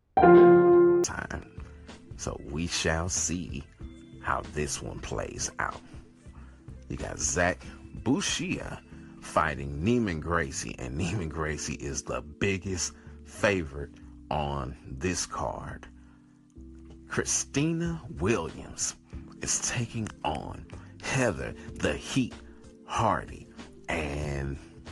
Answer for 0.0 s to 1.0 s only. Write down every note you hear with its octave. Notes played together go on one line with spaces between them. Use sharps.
G5
F3 F4 F5
F3